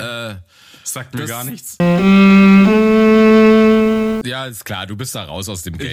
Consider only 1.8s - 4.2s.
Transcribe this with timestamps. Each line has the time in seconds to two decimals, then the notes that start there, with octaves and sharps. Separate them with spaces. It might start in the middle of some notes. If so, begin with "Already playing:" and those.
Already playing: F3
2.02 G3
2.72 A3